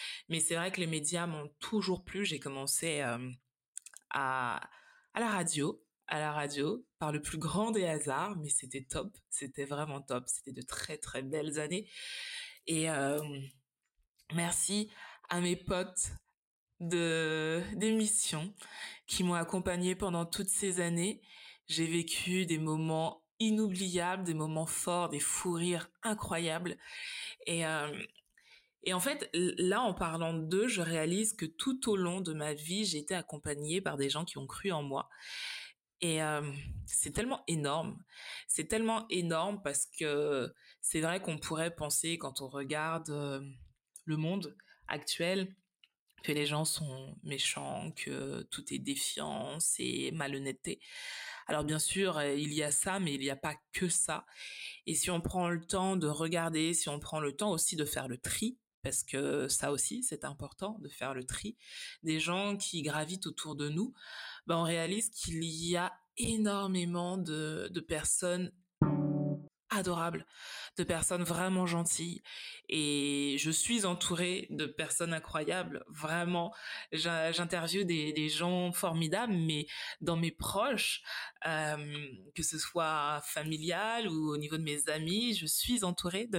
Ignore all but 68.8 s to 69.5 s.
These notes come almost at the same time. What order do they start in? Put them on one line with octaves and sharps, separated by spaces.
D3 F#3 C#4 D4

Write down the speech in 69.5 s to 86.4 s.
adorable, de personnes vraiment gentilles. Et je suis entourée de personnes incroyables. Vraiment, j'interviewe des, des, gens formidables, mais dans mes proches, euh, que ce soit familial ou au niveau de mes amis, je suis entourée de